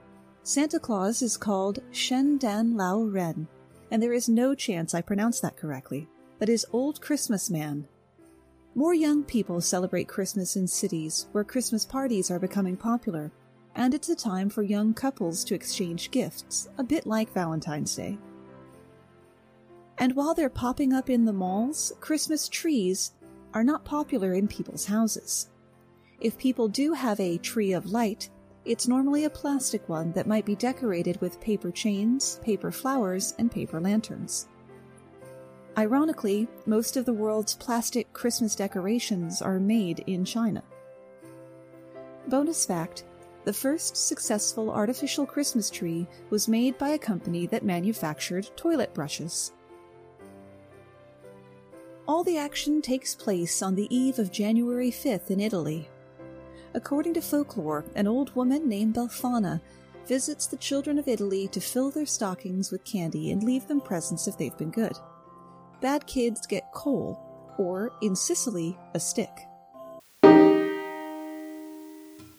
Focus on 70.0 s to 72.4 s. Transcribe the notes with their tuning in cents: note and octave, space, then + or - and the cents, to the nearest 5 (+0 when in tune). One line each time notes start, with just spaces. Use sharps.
D#4 +0 G4 +0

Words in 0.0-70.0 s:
Santa Claus is called Shen Dan Lao Ren, and there is no chance I pronounce that correctly. That is Old Christmas Man. More young people celebrate Christmas in cities where Christmas parties are becoming popular, and it's a time for young couples to exchange gifts, a bit like Valentine's Day. And while they're popping up in the malls, Christmas trees are not popular in people's houses. If people do have a tree of light, it's normally a plastic one that might be decorated with paper chains, paper flowers, and paper lanterns. Ironically, most of the world's plastic Christmas decorations are made in China. Bonus fact the first successful artificial Christmas tree was made by a company that manufactured toilet brushes. All the action takes place on the eve of January 5th in Italy, According to folklore, an old woman named Befana visits the children of Italy to fill their stockings with candy and leave them presents if they've been good. Bad kids get coal, or, in Sicily, a stick.